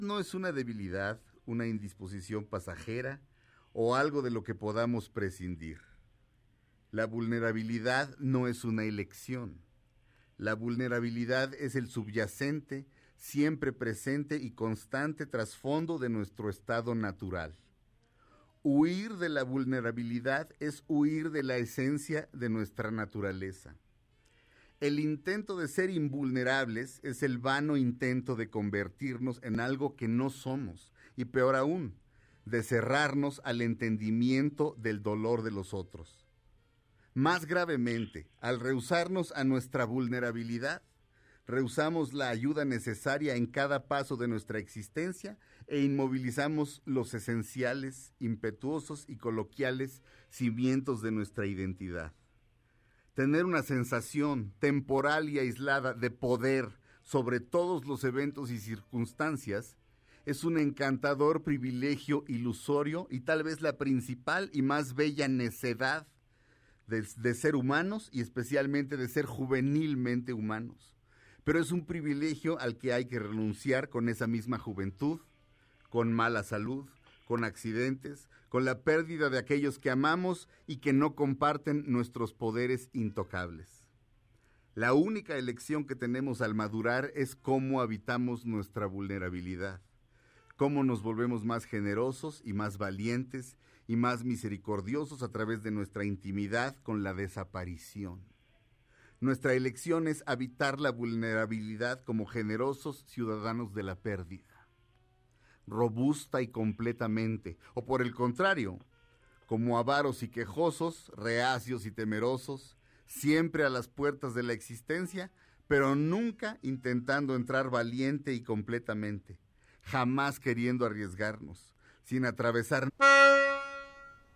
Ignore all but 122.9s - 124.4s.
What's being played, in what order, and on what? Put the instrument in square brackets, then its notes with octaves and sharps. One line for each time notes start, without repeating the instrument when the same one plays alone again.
[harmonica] C#4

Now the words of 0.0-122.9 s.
no es una debilidad, una indisposición pasajera o algo de lo que podamos prescindir. La vulnerabilidad no es una elección. La vulnerabilidad es el subyacente, siempre presente y constante trasfondo de nuestro estado natural. Huir de la vulnerabilidad es huir de la esencia de nuestra naturaleza. El intento de ser invulnerables es el vano intento de convertirnos en algo que no somos, y peor aún, de cerrarnos al entendimiento del dolor de los otros. Más gravemente, al rehusarnos a nuestra vulnerabilidad, rehusamos la ayuda necesaria en cada paso de nuestra existencia e inmovilizamos los esenciales, impetuosos y coloquiales cimientos de nuestra identidad. Tener una sensación temporal y aislada de poder sobre todos los eventos y circunstancias es un encantador privilegio ilusorio y tal vez la principal y más bella necedad de, de ser humanos y especialmente de ser juvenilmente humanos. Pero es un privilegio al que hay que renunciar con esa misma juventud, con mala salud, con accidentes, con la pérdida de aquellos que amamos y que no comparten nuestros poderes intocables. La única elección que tenemos al madurar es cómo habitamos nuestra vulnerabilidad, cómo nos volvemos más generosos y más valientes y más misericordiosos a través de nuestra intimidad con la desaparición. Nuestra elección es habitar la vulnerabilidad como generosos ciudadanos de la pérdida, robusta y completamente, o por el contrario, como avaros y quejosos, reacios y temerosos, siempre a las puertas de la existencia, pero nunca intentando entrar valiente y completamente, jamás queriendo arriesgarnos, sin atravesar